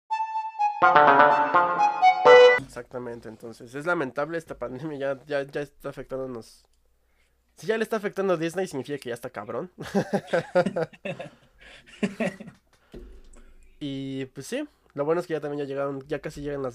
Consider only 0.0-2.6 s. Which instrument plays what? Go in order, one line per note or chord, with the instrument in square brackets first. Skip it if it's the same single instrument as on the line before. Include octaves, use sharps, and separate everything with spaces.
[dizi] A5
A5
G#5
[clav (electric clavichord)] F3 [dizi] F#5
[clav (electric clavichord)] D3
[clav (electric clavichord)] C#3 [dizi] G#5
[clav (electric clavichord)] D3
[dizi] A5
[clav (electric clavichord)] F3 [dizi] A5
[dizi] G#5
F#5
[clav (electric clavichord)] D3 [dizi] B4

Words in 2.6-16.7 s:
Exactamente, entonces es lamentable esta pandemia, ya, ya, ya está afectándonos. Si ya le está afectando a Disney significa que ya está cabrón. y pues sí, lo bueno es que ya también ya llegaron, ya casi llegan las